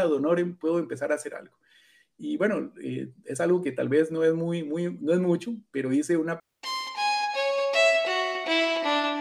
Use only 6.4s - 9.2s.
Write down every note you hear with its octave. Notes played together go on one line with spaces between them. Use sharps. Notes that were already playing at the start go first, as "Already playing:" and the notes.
C6
G#5
C#5
E5
F#4
E4
D4